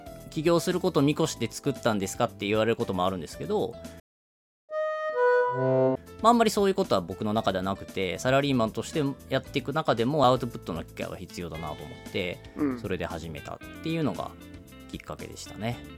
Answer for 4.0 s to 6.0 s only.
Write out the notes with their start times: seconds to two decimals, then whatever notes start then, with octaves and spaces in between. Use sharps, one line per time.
4.71 D#5
5.15 B4
5.50 C3